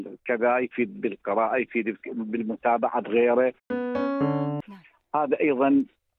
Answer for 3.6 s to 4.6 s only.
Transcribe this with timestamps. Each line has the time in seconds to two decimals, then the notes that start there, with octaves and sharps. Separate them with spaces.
3.70 B3
3.95 C#4
4.21 D3